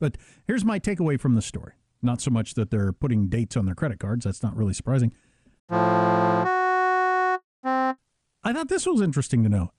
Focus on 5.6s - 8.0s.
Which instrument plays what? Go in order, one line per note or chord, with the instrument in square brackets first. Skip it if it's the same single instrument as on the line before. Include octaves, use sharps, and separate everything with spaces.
[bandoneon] A2 F3
F#4
C4